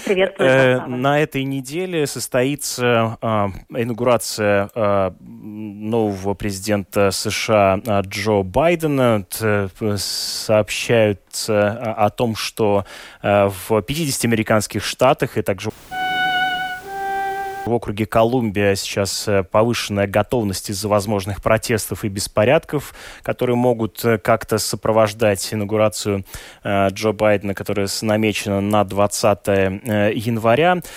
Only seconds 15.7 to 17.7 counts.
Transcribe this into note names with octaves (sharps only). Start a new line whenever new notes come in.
F#5
G4